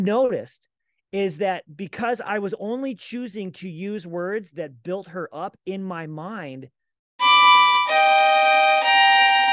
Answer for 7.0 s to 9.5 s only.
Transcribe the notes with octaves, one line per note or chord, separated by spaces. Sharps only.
B5 D6
D#5 G5
G5 A#5